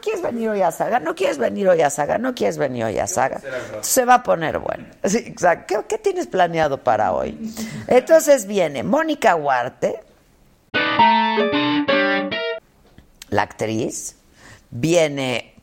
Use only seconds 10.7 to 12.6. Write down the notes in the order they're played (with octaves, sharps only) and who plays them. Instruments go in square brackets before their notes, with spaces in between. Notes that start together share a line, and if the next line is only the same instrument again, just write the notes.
[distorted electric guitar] D#4 D5 [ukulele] B4
[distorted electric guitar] A3 [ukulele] A#5
[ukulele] G#4 D5
[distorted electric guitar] D4 C6
[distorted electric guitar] G3 [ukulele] D4 C#5
[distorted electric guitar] A#4 [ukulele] E5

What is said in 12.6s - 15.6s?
la actriz, viene